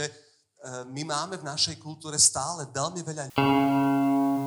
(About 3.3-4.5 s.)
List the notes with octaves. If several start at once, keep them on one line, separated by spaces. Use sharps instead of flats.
C#3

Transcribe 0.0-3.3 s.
eh, my máme v našej kultúre stále veľmi veľa